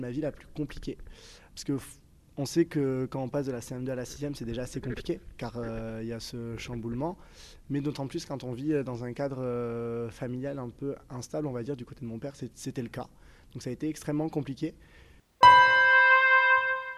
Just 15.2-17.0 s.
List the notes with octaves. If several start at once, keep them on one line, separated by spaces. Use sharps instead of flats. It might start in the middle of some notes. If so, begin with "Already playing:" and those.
C5 B5